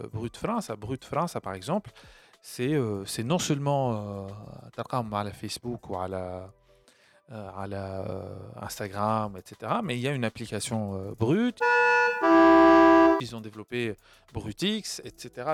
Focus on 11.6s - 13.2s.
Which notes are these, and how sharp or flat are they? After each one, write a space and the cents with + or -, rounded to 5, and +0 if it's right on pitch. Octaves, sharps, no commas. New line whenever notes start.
B4 -40 A5 -20
E4 +0 G4 +0